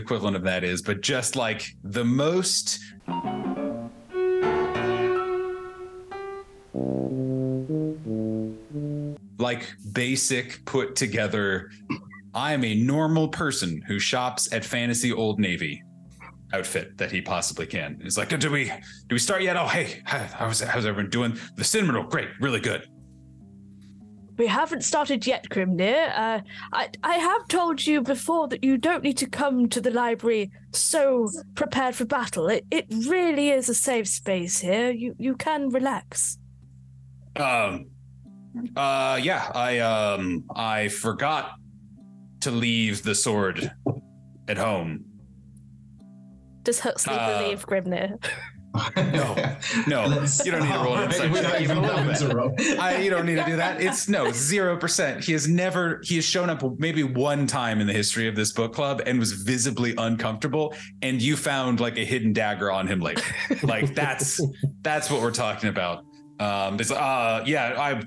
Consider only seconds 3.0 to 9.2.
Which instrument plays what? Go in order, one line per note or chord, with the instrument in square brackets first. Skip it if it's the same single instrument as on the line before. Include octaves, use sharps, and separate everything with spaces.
[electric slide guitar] F2 F4 A#5
C3 G#3 F#4 F#5
F#3 G3 C4 F4 G#4
G#3 C#4 A4 C#5 D5
A#2
[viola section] F#4
[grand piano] D1 D#2 A4
A#1
E6
G4
[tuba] C2
C3
D#3
A2
D3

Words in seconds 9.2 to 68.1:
like basic put together i am a normal person who shops at fantasy old navy outfit that he possibly can He's like do we do we start yet oh hey how's how's everyone doing the cinnamon roll great really good We haven't started yet, Grimnir. Uh, I, I have told you before that you don't need to come to the library so prepared for battle. It, it really is a safe space here. You you can relax. Um. Uh. Yeah. I um. I forgot to leave the sword at home. Does Huxley Uh, believe Grimnir? No. No. Let's- you don't need to roll an insight we're check not even even a little bit. to roll. I, you don't need to do that. It's no zero percent. He has never. He has shown up maybe one time in the history of this book club and was visibly uncomfortable. And you found like a hidden dagger on him later. Like that's that's what we're talking about. Um, it's uh yeah. I